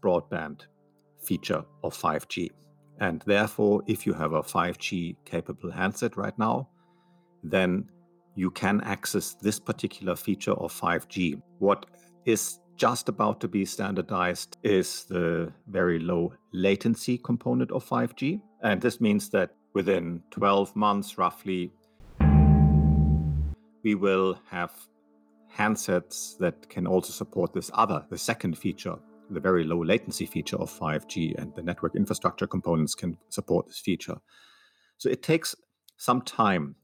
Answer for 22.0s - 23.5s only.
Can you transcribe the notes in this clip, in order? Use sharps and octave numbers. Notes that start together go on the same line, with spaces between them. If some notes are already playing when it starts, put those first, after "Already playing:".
D2 D#3 G#3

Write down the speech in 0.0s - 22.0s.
broadband feature of 5G. And therefore, if you have a 5G capable handset right now, then you can access this particular feature of 5G. What is just about to be standardized is the very low latency component of 5G. And this means that within 12 months, roughly,